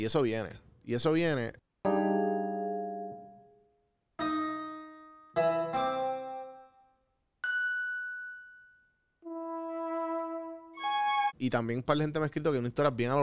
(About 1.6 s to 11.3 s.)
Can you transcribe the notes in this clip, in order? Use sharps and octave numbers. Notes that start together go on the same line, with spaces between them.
G3 D4 D#4 G#4 F5
D#4 D#5
E3
C4 D6
F#6
E4
G#5 C#6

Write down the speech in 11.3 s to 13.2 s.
Y también par de gente me ha escrito que hay una historia bien a lo